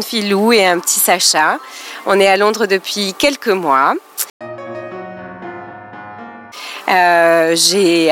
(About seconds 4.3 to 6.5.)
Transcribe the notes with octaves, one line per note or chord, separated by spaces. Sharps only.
A#2 D#5
C#5
A#2
D#5
F#3 F#4
C2
G#2 F4
G#2
G#2
A#3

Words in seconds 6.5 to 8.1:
Euh, j'ai